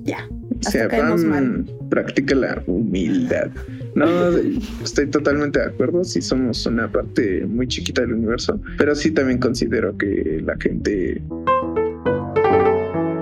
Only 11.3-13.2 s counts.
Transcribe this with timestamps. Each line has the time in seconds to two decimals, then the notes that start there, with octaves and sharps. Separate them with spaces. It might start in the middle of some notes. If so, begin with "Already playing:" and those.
Already playing: E2
11.47 C5
11.62 E2
11.76 A4
12.06 G1 B4
12.36 A4
12.44 G4
12.50 F#2 A4
12.60 G4
12.65 A4
12.94 E3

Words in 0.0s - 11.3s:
Ya. Hasta caemos mal. practica la humildad. No, estoy totalmente de acuerdo. Sí somos una parte muy chiquita del universo, pero sí también considero que la gente,